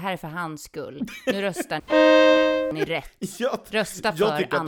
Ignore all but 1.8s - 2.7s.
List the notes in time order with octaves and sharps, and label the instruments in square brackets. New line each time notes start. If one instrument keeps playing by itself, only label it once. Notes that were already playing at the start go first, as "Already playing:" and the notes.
[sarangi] D#4 [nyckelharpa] C5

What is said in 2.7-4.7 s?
ni rätt. Jag, Rösta jag för tycker att